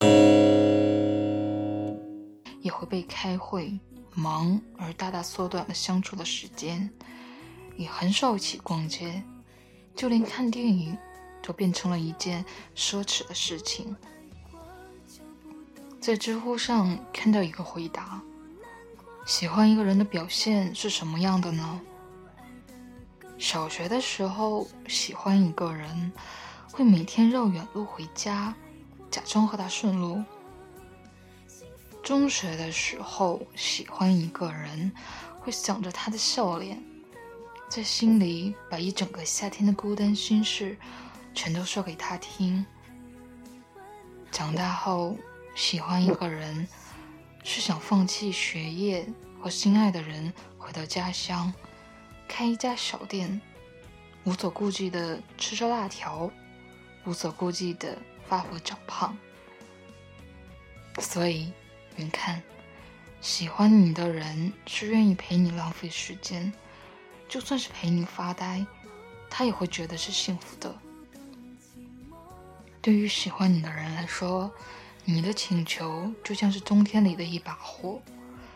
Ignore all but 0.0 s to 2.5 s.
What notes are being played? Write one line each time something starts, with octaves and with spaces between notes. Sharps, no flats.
G#2 C#3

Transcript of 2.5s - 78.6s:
也会被开会忙而大大缩短了相处的时间。也很少一起逛街，就连看电影都变成了一件奢侈的事情。在知乎上看到一个回答：喜欢一个人的表现是什么样的呢？小学的时候喜欢一个人，会每天绕远路回家，假装和他顺路。中学的时候喜欢一个人，会想着他的笑脸。在心里把一整个夏天的孤单心事，全都说给他听。长大后喜欢一个人，是想放弃学业和心爱的人，回到家乡，开一家小店，无所顾忌的吃着辣条，无所顾忌的发福长胖。所以，云看，喜欢你的人是愿意陪你浪费时间。就算是陪你发呆，他也会觉得是幸福的。对于喜欢你的人来说，你的请求就像是冬天里的一把火。